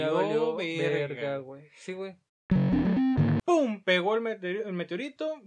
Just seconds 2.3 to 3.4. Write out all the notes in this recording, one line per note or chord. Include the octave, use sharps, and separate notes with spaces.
C#3 F#3
E1 E2 C4 D4
F#3 A3
C4
G#2 D3 D#3 A#3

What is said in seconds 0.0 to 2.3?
Ya valió verga. güey. Sí, güey.